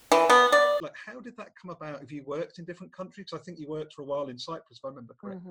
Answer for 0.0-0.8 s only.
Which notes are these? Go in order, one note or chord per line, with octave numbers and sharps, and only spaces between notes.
E3
B3
D5